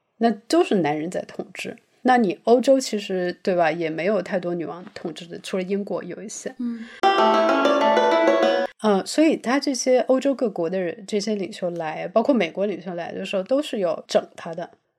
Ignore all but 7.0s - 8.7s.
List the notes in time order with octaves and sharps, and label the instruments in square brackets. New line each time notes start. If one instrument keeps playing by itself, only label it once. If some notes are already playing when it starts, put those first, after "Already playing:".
[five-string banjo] G4
A3
E4
C#4
D5
A3
B4
E4
C#5
B3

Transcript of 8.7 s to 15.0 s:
呃，所以他这些欧洲各国的人，这些领袖来，包括美国领袖来的时候，都是有整他的。